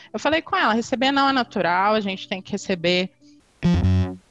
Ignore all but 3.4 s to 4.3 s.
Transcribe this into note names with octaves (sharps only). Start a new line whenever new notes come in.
F3
F2
F#2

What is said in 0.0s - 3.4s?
Eu falei com ela: receber não é natural, a gente tem que receber